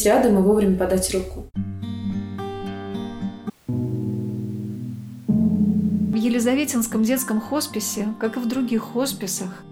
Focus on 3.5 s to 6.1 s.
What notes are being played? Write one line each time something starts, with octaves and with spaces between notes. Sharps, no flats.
G#2 B2
F2 D3 G#3 A3